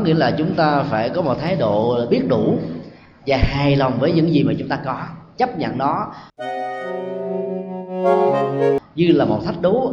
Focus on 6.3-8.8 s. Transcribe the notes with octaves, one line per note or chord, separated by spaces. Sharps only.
C3 D#5 F#5
C3
F#3
C3
F#3
F#3
F#3
F#3
G#3 C#5 F5
C#3
C5 D#5
C#3
A#4 C#5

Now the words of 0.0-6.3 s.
nghĩa là chúng ta phải có một thái độ biết đủ và hài lòng với những gì mà chúng ta có, chấp nhận nó